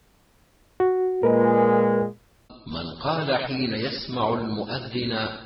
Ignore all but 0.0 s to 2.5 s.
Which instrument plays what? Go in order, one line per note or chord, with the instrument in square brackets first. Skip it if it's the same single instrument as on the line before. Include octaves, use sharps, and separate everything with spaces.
[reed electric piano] F#4
[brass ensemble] A#2 G#3 [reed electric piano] A#4 B4